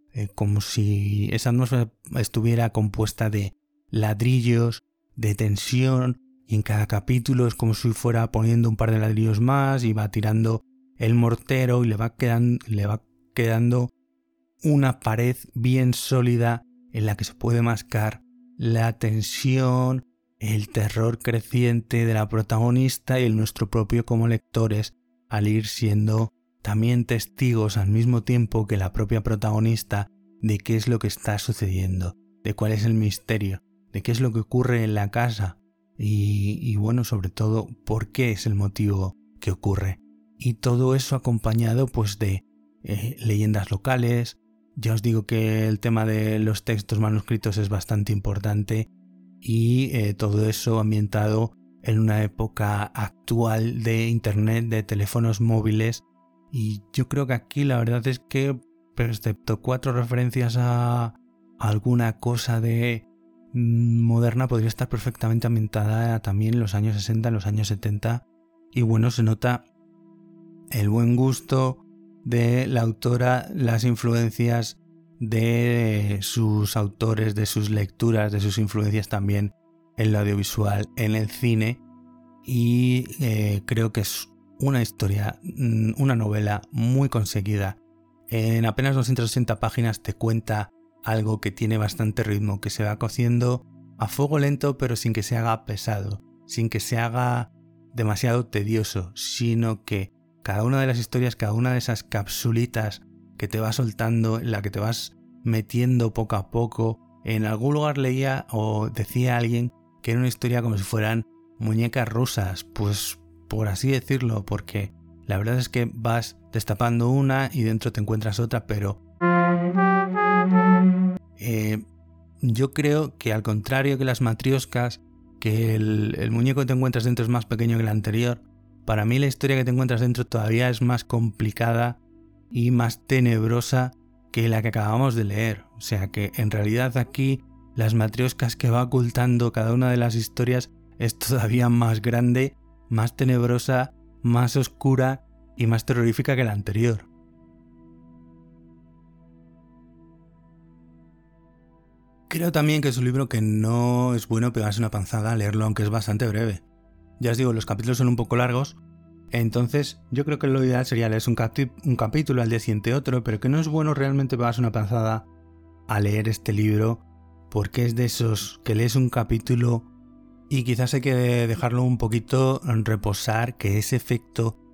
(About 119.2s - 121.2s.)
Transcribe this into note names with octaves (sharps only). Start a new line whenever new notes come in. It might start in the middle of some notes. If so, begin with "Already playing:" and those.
Already playing: F3 F4
F#3 G4
G#4
A4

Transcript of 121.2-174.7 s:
eh, yo creo que al contrario que las matrioscas, que el, muñeco que te encuentras dentro es más pequeño que el anterior, para mí la historia que te encuentras dentro todavía es más complicada y más tenebrosa que la que acabamos de leer. O sea que en realidad aquí las matrioscas que va ocultando cada una de las historias es todavía más grande, más tenebrosa, más oscura y más terrorífica que la anterior. Creo también que es un libro que no es bueno pegarse una panzada a leerlo, aunque es bastante breve. Ya os digo, los capítulos son un poco largos, entonces yo creo que lo ideal sería leer un, capítulo al día siguiente otro, pero que no es bueno realmente pegarse una panzada a leer este libro, porque es de esos que lees un capítulo y quizás hay que dejarlo un poquito reposar, que ese efecto